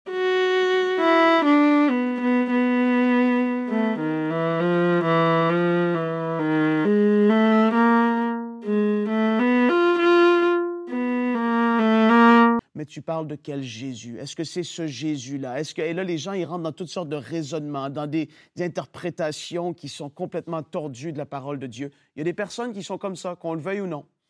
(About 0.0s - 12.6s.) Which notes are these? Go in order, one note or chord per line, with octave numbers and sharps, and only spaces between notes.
F#4
E4
D4
B3
B3
B3
A3
D#3
E3
F3
E3
F3
E3
D#3
G#3
A3
A#3
G#3
A3
B3
F4
F4
B3
A#3
A3
A#3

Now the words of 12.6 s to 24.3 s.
mais tu parles de quel Jésus? Est-ce que c'est ce Jésus-là? Est-ce que, et là, les gens, ils rentrent dans toutes sortes de raisonnements, dans des, interprétations qui sont complètement tordues de la parole de Dieu. Il y a des personnes qui sont comme ça, qu'on le veuille ou non.